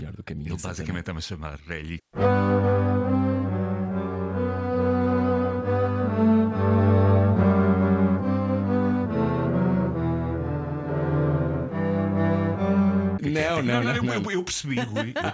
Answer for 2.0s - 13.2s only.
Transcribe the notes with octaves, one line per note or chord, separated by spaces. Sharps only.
G2 B3
B3
G2 C4
F#3
F#2 G3
B3
F#2
G2 B3
A3
G2 A3
F#2 G3
G3
G2 C4
B3
E2 C3 A3
F#3
E2 B2 E3
D3
E2 C3
G2 E3
E3
F#2 G3